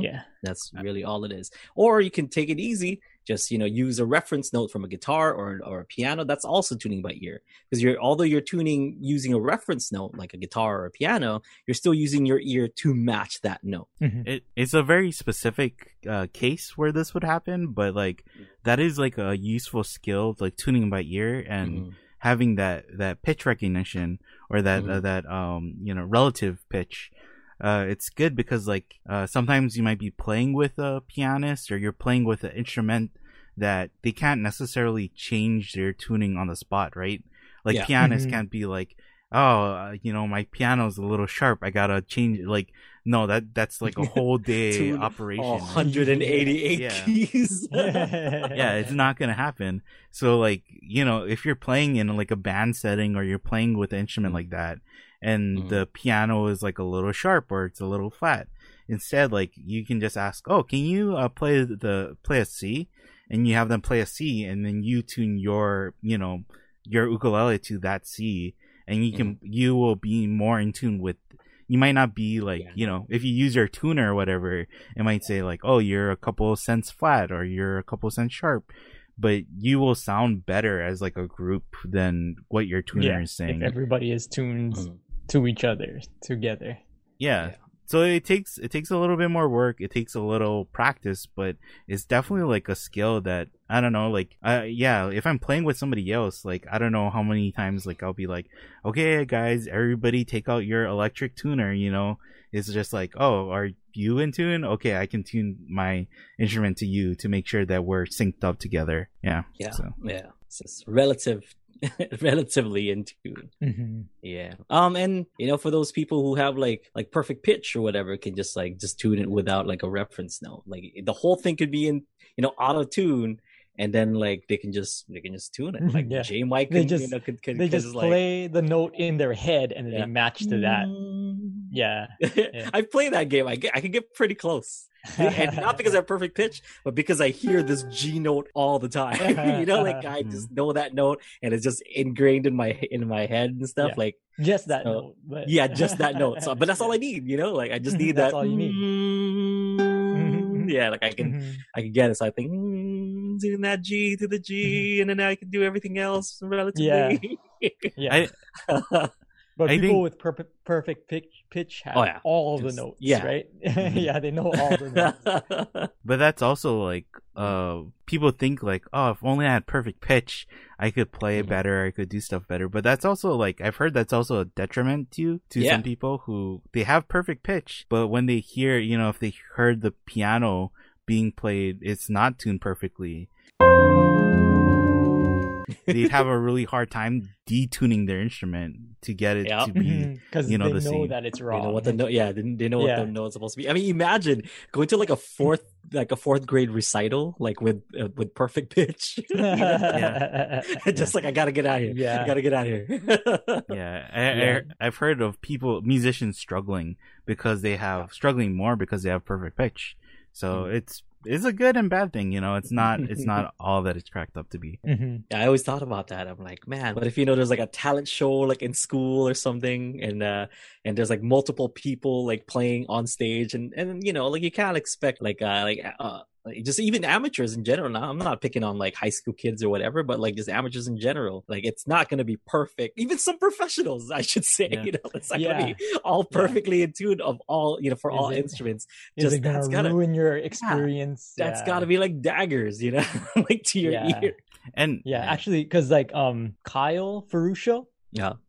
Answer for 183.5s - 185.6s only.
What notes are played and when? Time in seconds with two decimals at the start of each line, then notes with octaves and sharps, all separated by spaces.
183.60 F2 C5
183.78 D3
183.96 F3
184.14 G#3
184.32 F2
184.49 D3
184.67 F#2
184.86 D3
185.03 F#3
185.21 F#2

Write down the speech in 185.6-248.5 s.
They'd have a really hard time detuning their instrument to get it Yeah. to be Because you know, they the know same. that it's They wrong. know what the note, yeah, they, they know what Yeah. the note's supposed to be. I mean, imagine going to like a fourth, like a fourth grade recital, like with uh, with perfect pitch. Just like I gotta get out of here. Yeah. I gotta get out of here. Yeah, I, Yeah. I, I've heard of people, musicians struggling because they have struggling more because they have perfect pitch. So Mm. it's it's a good and bad thing, you know. It's not it's not all that it's cracked up to be. Mhm. Yeah, I always thought about that. I'm like, man, what if you know there's like a talent show like in school or something, and uh, and there's like multiple people like playing on stage, and and you know like you can't expect like uh like uh like, just even amateurs in general. Now I'm not picking on like high school kids or whatever, but like just amateurs in general. Like it's not going to be perfect. Even some professionals, I should say, Yeah. you know, it's not Yeah. going to be all perfectly in tune of all you know for Is all it- instruments. Is Just it gonna that's gotta ruin your experience? that's Yeah. got to be like daggers, you know, like to your Yeah. ear. And Yeah, actually, because like um Kyle Ferruccio, Yeah.